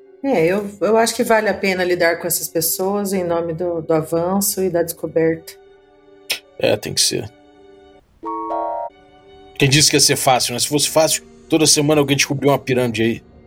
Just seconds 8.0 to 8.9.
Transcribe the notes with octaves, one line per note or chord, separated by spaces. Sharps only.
E4 A4 A#5 C#6
C#5 D5 E5 F5 G5 A#5